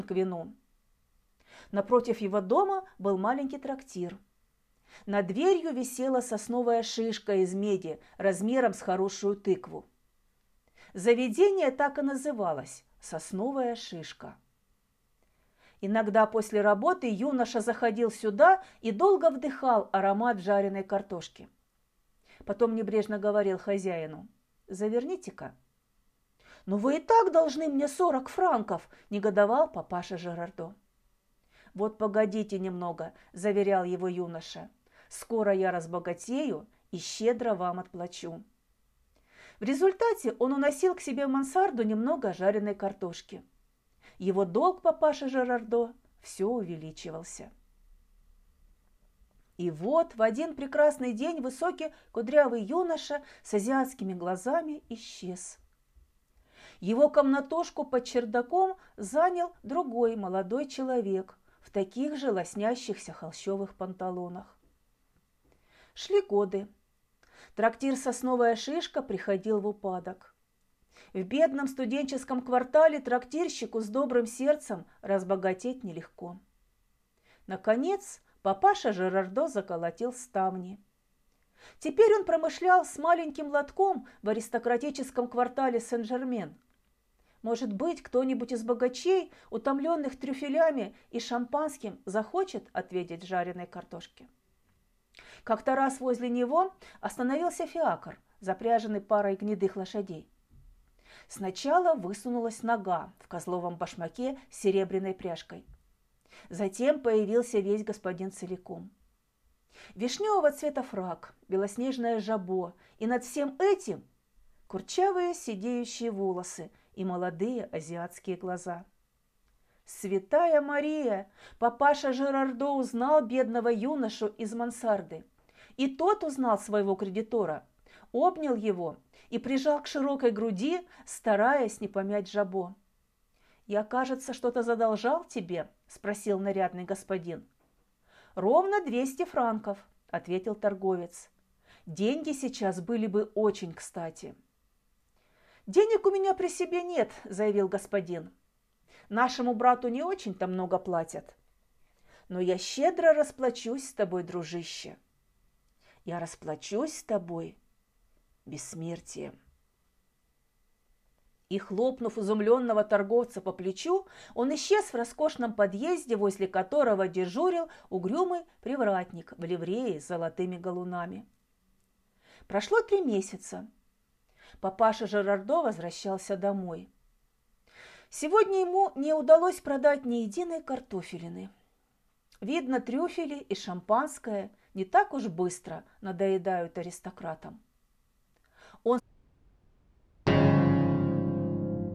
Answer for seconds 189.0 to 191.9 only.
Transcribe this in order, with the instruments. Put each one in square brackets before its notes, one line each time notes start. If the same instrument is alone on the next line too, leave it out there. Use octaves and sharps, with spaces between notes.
[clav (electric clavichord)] G1 C#3 G#3 [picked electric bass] G#2 F3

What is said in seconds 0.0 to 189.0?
к вину. Напротив его дома был маленький трактир. Над дверью висела сосновая шишка из меди размером с хорошую тыкву. Заведение так и называлось– «Сосновая шишка». Иногда после работы юноша заходил сюда и долго вдыхал аромат жареной картошки. Потом небрежно говорил хозяину, «Заверните-ка». «Но вы и так должны мне сорок франков»,– негодовал папаша Жерардо. «Вот погодите немного»,– заверял его юноша. «Скоро я разбогатею и щедро вам отплачу». В результате он уносил к себе в мансарду немного жареной картошки. Его долг папаша Жерардо все увеличивался. И вот в один прекрасный день высокий кудрявый юноша с азиатскими глазами исчез. Его комнатушку под чердаком занял другой молодой человек в таких же лоснящихся холщовых панталонах. Шли годы. Трактир «Сосновая шишка» приходил в упадок. В бедном студенческом квартале трактирщику с добрым сердцем разбогатеть нелегко. Наконец, папаша Жерардо заколотил ставни. Теперь он промышлял с маленьким лотком в аристократическом квартале Сен-Жермен. Может быть, кто-нибудь из богачей, утомленных трюфелями и шампанским, захочет ответить жареной картошке. Как-то раз возле него остановился фиакр, запряженный парой гнедых лошадей. Сначала высунулась нога в козловом башмаке с серебряной пряжкой. Затем появился весь господин целиком. Вишневого цвета фраг, белоснежное жабо, и над всем этим курчавые сидеющие волосы и молодые азиатские глаза. «Святая Мария!» Папаша Жерардо узнал бедного юношу из мансарды. И тот узнал своего кредитора, обнял его и прижал к широкой груди, стараясь не помять жабо. «Я, кажется, что-то задолжал тебе?»– спросил нарядный господин. «Ровно двести франков»,– ответил торговец. «Деньги сейчас были бы очень кстати». «Денег у меня при себе нет»,– заявил господин. «Нашему брату не очень-то много платят. Но я щедро расплачусь с тобой, дружище. Я расплачусь с тобой бессмертием». И, хлопнув изумленного торговца по плечу, он исчез в роскошном подъезде, возле которого дежурил угрюмый привратник в ливрее с золотыми галунами. Прошло три месяца. Папаша Жерардо возвращался домой. Сегодня ему не удалось продать ни единой картофелины. Видно, трюфели и шампанское не так уж быстро надоедают аристократам. Он